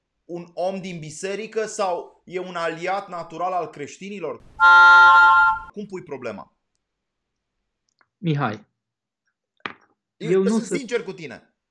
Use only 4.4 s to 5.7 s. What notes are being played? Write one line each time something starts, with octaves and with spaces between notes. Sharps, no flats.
A5 C6 F6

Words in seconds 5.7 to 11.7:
Cum pui problema? Mihai. Eu, eu nu sunt sincer cu tine.